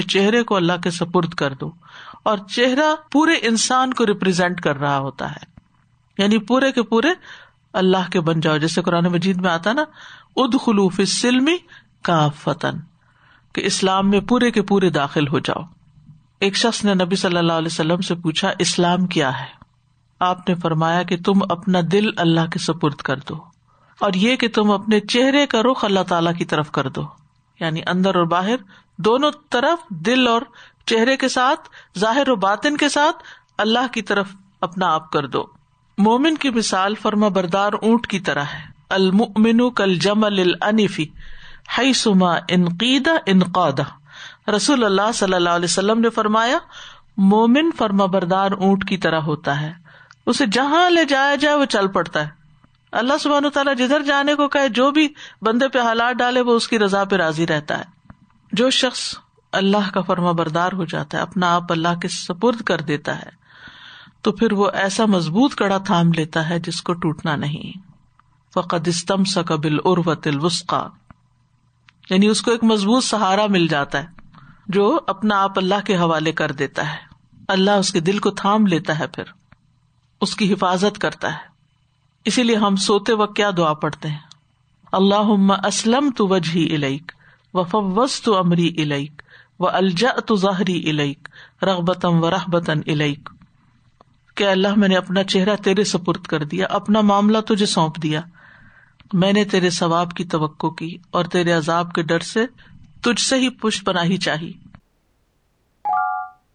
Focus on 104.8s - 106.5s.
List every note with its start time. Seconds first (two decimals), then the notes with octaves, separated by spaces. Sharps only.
105.85 G#5
105.89 F#5
105.93 D6
105.97 F6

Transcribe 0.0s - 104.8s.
چہرے کو اللہ کے سپرد کر دو اور چہرہ پورے انسان کو ریپرزینٹ کر رہا ہوتا ہے۔ یعنی پورے کے پورے اللہ کے بن جاؤ۔ جیسے قرآن مجید میں آتا نا اد خلوف سلمی کا فتن کہ اسلام میں پورے کے پورے داخل ہو جاؤ۔ ایک شخص نے نبی صلی اللہ علیہ وسلم سے پوچھا، اسلام کیا ہے؟ آپ نے فرمایا کہ تم اپنا دل اللہ کے سپرد کر دو۔ اور یہ کہ تم اپنے چہرے کا رخ اللہ تعالی کی طرف کر دو۔ یعنی اندر اور باہر، دونوں طرف دل اور چہرے کے ساتھ، ظاہر و باطن کے ساتھ اللہ کی طرف اپنا آپ کر دو۔ مومن کی مثال فرما بردار اونٹ کی طرح ہے۔ المن کل جم الفی ہئی سما انقیدا رسول اللہ صلی اللہ علیہ وسلم نے فرمایا، مومن فرما بردار اونٹ کی طرح ہوتا ہے۔ اسے جہاں لے جایا جائے وہ چل پڑتا ہے۔ اللہ سبحان تعالیٰ جدھر جانے کو کہ جو بھی بندے پہ حالات ڈالے، وہ اس کی رضا پہ راضی رہتا ہے۔ جو شخص اللہ کا فرما بردار ہو جاتا ہے، اپنا آپ اللہ کے سپرد کر دیتا ہے، تو پھر وہ ایسا مضبوط کڑا تھام لیتا ہے جس کو ٹوٹنا نہیں۔ فقد استم سقبل اروت الوسقا یعنی اس کو ایک مضبوط سہارا مل جاتا ہے، جو اپنا آپ اللہ کے حوالے کر دیتا ہے۔ اللہ اس کے دل کو تھام لیتا ہے پھر، اس کی حفاظت کرتا ہے۔ اسی لیے ہم سوتے وقت کیا دعا پڑھتے ہیں؟ اللہ اسلم تو وجہ الیک و فوس تو امری الیک و الجا تو ظاہری الیک رغبتم و رحبتن الیک۔ کہ اللہ میں نے اپنا چہرہ تیرے سپرد کر دیا، اپنا معاملہ تجھے سونپ دیا۔ میں نے تیرے ثواب کی توقع کی اور تیرے عذاب کے ڈر سے تجھ سے ہی پشت پناہی چاہی۔